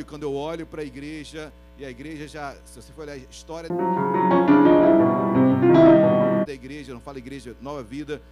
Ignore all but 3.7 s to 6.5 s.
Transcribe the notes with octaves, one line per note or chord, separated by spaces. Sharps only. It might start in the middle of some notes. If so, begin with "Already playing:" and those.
Already playing: F3
F#3
C#3
F#3
F3 C#4
C#3 D4
F3 D#4
G3 E4
B2
G3
C3
C3
F4
D#3
E4
G3 D#4
B2
G3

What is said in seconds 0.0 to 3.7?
quando eu olho para a igreja, e a igreja já, se você for olhar a história